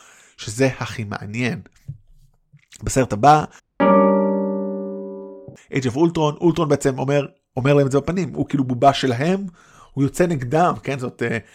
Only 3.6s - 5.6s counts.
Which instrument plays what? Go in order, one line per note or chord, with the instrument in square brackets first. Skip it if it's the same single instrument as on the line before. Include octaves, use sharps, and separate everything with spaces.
[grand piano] G3 D4 [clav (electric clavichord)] C#4 A#4 D5